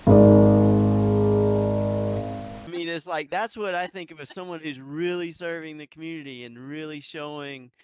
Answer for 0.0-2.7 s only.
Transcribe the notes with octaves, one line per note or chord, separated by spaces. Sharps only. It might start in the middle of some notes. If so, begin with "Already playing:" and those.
G#1 G#4 D5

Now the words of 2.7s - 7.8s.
mean, it's like that's what I think of as someone who's really serving the community and really showing